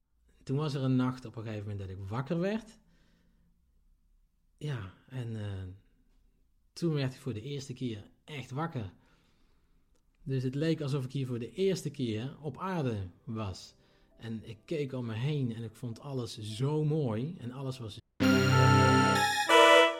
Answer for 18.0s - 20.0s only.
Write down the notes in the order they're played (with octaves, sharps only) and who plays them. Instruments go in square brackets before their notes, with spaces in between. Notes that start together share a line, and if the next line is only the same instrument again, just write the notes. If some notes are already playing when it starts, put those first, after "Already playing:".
[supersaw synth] G2 C3 F6
[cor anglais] A4
[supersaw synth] G#5 A6 A#6
[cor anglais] E4 [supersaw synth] A#4 B4 D5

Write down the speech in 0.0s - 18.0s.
Toen was er een nacht op een gegeven moment dat ik wakker werd. Ja, en uh, toen werd ik voor de eerste keer echt wakker. Dus het leek alsof ik hier voor de eerste keer op aarde was. En ik keek om me heen en ik vond alles zo mooi en alles was